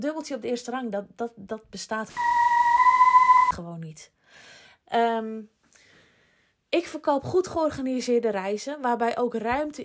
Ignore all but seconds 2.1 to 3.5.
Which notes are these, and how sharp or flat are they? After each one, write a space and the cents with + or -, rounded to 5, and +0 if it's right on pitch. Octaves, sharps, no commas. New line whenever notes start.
B5 -45
B5 +25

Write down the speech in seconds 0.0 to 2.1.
dubbeltje op de eerste rang, dat, dat, dat bestaat